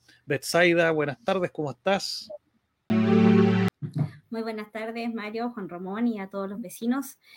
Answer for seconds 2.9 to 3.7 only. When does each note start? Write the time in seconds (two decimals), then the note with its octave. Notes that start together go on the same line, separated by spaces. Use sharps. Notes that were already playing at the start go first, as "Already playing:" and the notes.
Already playing: A2 F#3 A3
3.00 G4